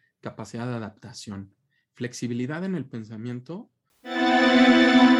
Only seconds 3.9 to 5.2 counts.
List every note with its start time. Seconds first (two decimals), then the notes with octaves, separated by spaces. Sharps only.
4.03 B3 C4 E4 F#5 A6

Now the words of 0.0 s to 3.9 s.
capacidad de adaptación. Flexibilidad en el pensamiento